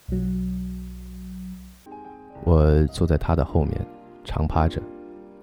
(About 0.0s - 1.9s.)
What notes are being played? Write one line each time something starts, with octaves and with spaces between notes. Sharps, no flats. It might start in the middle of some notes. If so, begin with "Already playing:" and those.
B1 F#3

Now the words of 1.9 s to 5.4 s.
我坐在她的后面，长趴着，